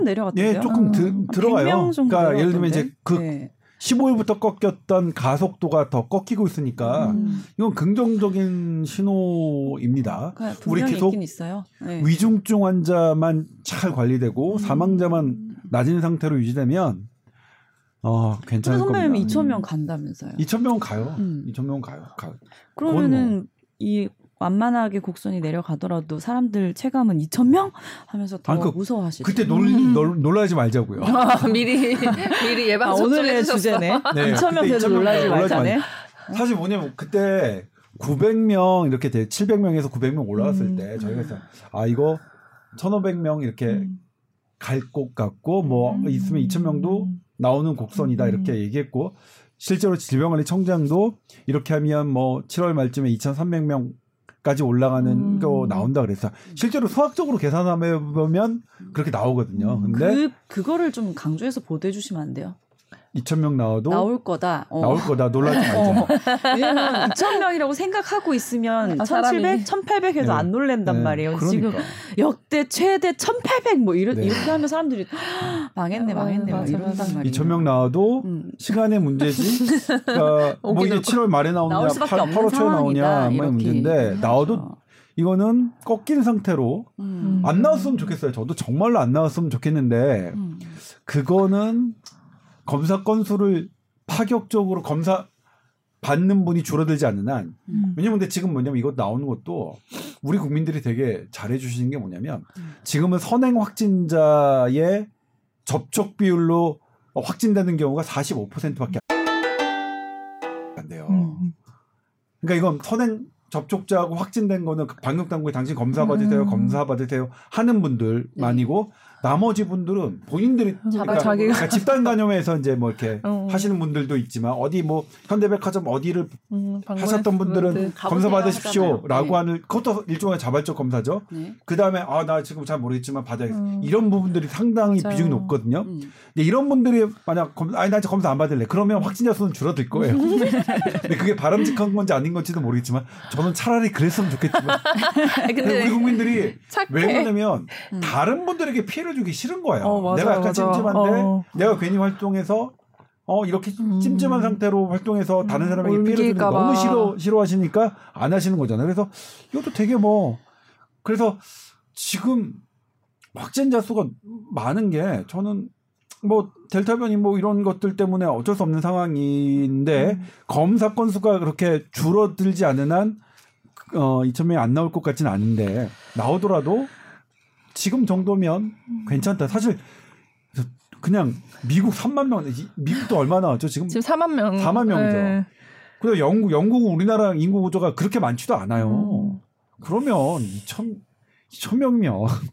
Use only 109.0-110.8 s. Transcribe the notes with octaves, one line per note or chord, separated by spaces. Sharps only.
B2 B3 E4 A4
E4 A4
G4 B4
D4 G4
E3 G3 B3